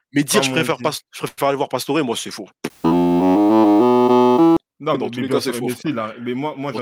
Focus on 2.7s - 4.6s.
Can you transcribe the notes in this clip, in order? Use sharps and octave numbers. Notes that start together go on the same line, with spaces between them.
E2
F2
F#2
G#2
A2
G#2
B2
B2
E3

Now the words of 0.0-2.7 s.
Mais dire, je préfère, dit. pas, je préfère aller voir Pastore, moi, c'est faux.